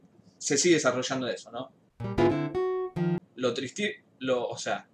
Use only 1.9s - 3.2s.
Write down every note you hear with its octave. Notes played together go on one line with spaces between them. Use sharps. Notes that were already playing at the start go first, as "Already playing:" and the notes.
A#2 G3
G#2 D3 G#3 B3 E4 F4
D3 C4 E4
F#4
D#3 F3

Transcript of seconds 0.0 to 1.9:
se sigue desarrollando eso, ¿no?